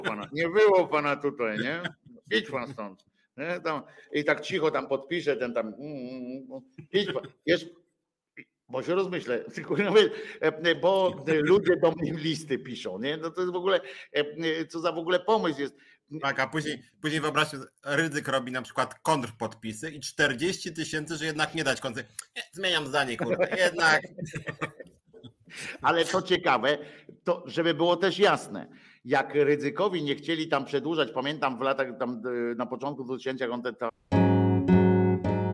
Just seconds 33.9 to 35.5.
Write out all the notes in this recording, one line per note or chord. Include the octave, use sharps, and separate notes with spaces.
G#2 F#3 C#4
G#2 F#3
G#2 F#3 D4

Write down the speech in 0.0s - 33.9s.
pana, nie było pana tutaj, nie? Idź pan stąd. Nie? Tam, I tak cicho tam podpisze ten tam, mm, mm, mm, idź pan. Jest, bo się rozmyślę, e, bo ludzie do mnie listy piszą, nie? No to jest w ogóle, co za w ogóle pomysł jest. Tak, a później, później wyobraźcie, Rydzyk robi na przykład kontrpodpisy i 40 tysięcy, że jednak nie dać koncesji. Zmieniam zdanie, kurde, jednak. Ale co ciekawe, to żeby było też jasne, jak ryzykowi nie chcieli tam przedłużać, pamiętam w latach tam e, na początku 2000, jak on ten